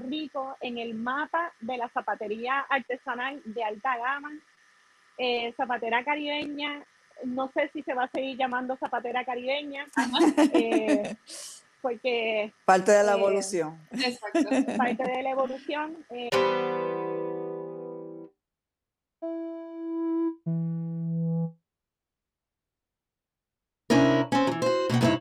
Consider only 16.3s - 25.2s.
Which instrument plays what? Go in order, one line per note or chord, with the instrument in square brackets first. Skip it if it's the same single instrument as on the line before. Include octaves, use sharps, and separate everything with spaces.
[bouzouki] E3 G3 B3 C5
[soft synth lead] E4
E3
[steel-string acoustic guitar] C3 C#4 D4 E4 A#4
C4 C#4
E3 F#3
F#4 C5
B2 A#3 F#5 G5
G2 C3 B3 D#4 E4 C#5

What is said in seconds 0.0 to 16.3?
Rico en el mapa de la zapatería artesanal de alta gama. Eh, zapatera Caribeña, no sé si se va a seguir llamando Zapatera Caribeña, eh, porque... Parte de la evolución. Exacto. Parte de la evolución,